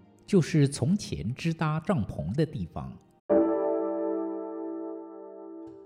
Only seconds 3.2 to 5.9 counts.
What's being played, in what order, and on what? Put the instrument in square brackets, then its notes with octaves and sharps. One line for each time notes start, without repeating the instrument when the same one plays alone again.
[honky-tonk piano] G3 E4 A4 D5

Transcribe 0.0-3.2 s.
就是从前支搭帐篷的地方，